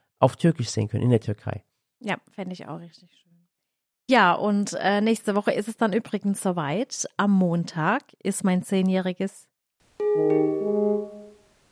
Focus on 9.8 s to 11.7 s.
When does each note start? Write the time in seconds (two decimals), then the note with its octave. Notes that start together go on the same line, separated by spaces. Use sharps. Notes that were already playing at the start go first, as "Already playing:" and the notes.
10.00 G#4
10.16 D#3
10.30 G4
10.61 G#3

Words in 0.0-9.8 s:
auf Türkisch sehen können in der Türkei. Ja, fände ich auch richtig schön. Ja, und äh, nächste Woche ist es dann übrigens soweit. Am Montag ist mein zehnjähriges